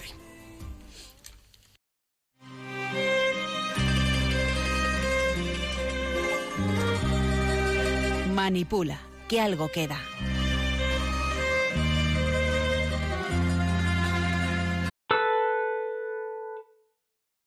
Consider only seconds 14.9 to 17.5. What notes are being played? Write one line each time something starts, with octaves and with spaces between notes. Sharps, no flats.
A4 B4 E6